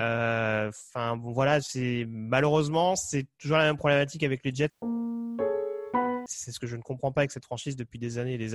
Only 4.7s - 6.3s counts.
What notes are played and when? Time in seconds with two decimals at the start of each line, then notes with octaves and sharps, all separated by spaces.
4.82 A#3
5.39 G#4 A4 C#5
5.94 B3 F#5 B5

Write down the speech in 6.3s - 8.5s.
C'est ce que je ne comprends pas avec cette franchise depuis des années et des